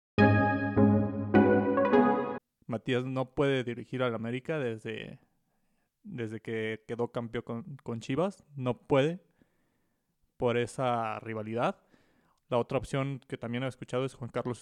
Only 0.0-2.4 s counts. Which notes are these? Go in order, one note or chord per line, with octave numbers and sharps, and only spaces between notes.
G#2 G#3 C#4 D#5 G#5
G#2 G#3 C#4
G#2 G#3 C#4 F#4 B4
C#5
B4
C#3 B3 G#4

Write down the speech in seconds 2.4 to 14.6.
Matías no puede dirigir al América desde, desde que quedó campeón con, con Chivas. No puede por esa rivalidad. La otra opción que también he escuchado es Juan Carlos